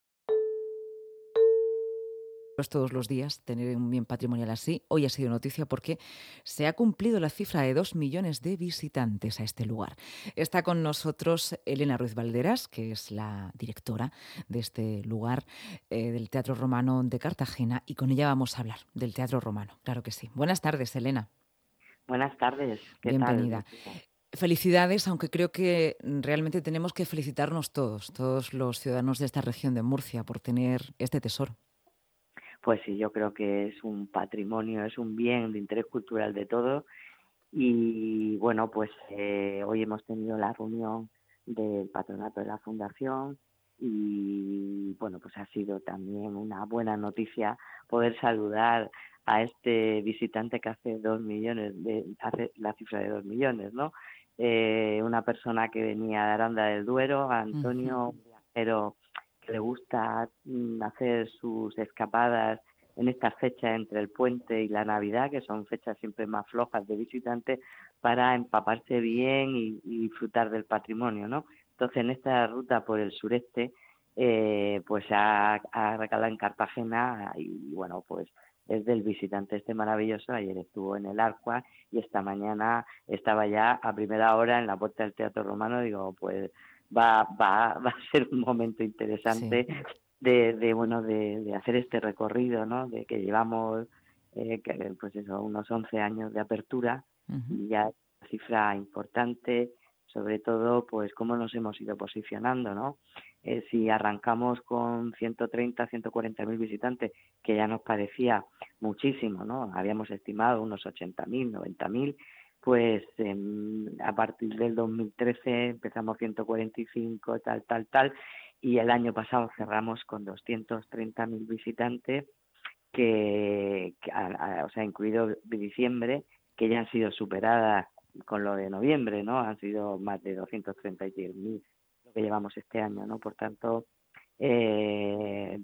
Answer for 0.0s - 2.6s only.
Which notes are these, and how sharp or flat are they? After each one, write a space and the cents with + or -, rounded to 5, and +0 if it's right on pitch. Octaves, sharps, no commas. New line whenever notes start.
A4 -15
A4 +35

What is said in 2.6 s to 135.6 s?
es todos los días, tener un bien patrimonial así. Hoy ha sido noticia porque se ha cumplido la cifra de dos millones de visitantes a este lugar. Está con nosotros Elena Ruiz Valderas, que es la directora de este lugar eh, del Teatro Romano de Cartagena y con ella vamos a hablar del Teatro Romano, claro que sí. Buenas tardes, Elena. Buenas tardes. Bienvenida. Felicidades, aunque creo que realmente tenemos que felicitarnos todos, todos los ciudadanos de esta región de Murcia, por tener este tesoro. Pues sí, yo creo que es un patrimonio, es un bien de interés cultural de todos. Y bueno, pues eh, hoy hemos tenido la reunión del patronato de la Fundación y bueno, pues ha sido también una buena noticia poder saludar a este visitante que hace dos millones, de, hace la cifra de dos millones, ¿no? Eh, una persona que venía de Aranda del Duero, Antonio, viajero que le gusta mm, hacer sus escapadas en estas fechas entre el puente y la Navidad, que son fechas siempre más flojas de visitantes, para empaparse bien y, y disfrutar del patrimonio, ¿no? Entonces, en esta ruta por el sureste, eh, pues ha, ha recalado en Cartagena y, bueno, pues es del visitante este maravilloso. Ayer estuvo en el Arqua y esta mañana estaba ya a primera hora en la puerta del Teatro Romano. Digo, pues va, va, va a ser un momento interesante de, de, bueno, de, de, hacer este recorrido, ¿no? De que llevamos, eh, que, pues eso, unos 11 años de apertura y ya cifra importante sobre todo pues cómo nos hemos ido posicionando, ¿no? Eh, si arrancamos con 130, 140 mil visitantes, que ya nos parecía muchísimo, ¿no? Habíamos estimado unos 80 mil, 90 mil, pues a partir del 2013 empezamos 145, tal, tal, tal, y el año pasado cerramos con 230 mil visitantes, que, o sea, incluido diciembre, que ya han sido superadas con lo de noviembre, ¿no? Han sido más de 236.000 lo que llevamos este año, ¿no? Por tanto, eh,